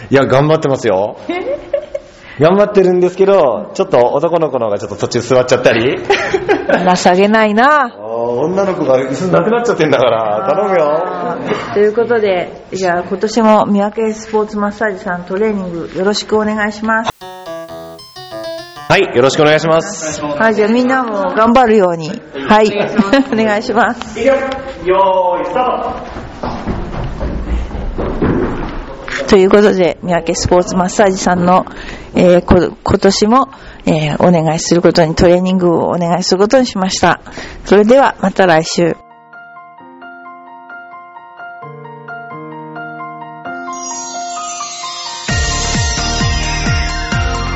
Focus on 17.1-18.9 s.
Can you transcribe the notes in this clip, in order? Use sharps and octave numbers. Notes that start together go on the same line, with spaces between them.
F#3
E3
E2
C6
F#4
A2
E4
F4
D3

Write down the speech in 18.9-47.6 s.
はい、よろしくお願いします。はい、じゃあみんなも頑張るように。はい、お願いします。よーい、スタートということで、三宅スポーツマッサージさんの、えー、こ今年も、えー、お願いすることに、トレーニングをお願いすることにしました。それでは、また来週。